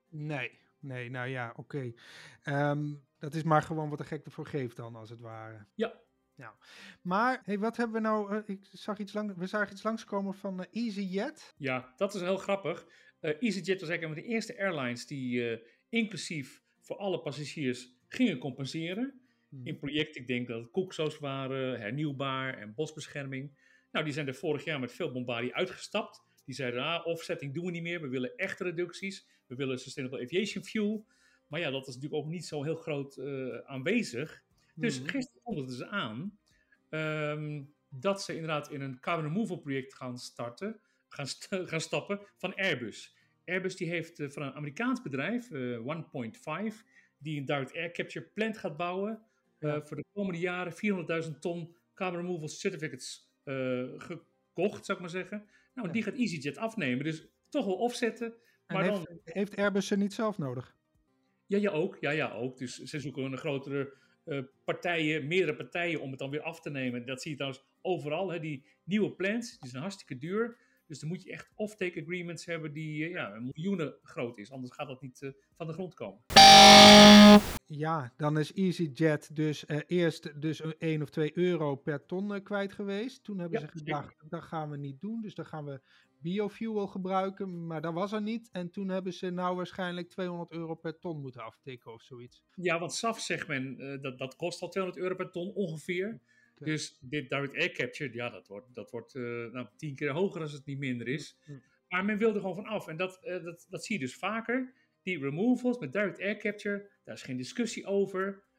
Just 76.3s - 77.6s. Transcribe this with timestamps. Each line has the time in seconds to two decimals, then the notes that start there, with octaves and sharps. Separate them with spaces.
76.37 G#3 G5